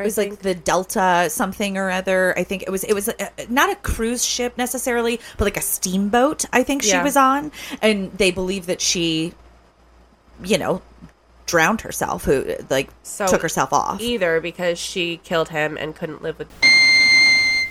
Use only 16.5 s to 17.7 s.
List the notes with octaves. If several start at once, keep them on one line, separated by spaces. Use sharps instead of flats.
C7